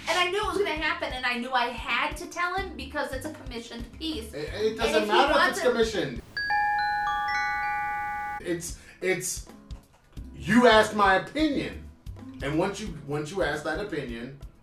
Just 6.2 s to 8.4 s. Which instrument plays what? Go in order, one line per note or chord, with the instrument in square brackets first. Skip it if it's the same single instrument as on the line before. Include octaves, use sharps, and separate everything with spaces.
[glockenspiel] G#6
G#5 A6
F#6
D6
B6
F#6 C#7
G#5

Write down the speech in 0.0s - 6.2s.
And I knew it was gonna happen, and I knew I had to tell him because it's a commissioned piece. It, it doesn't he matter if it's it- commissioned.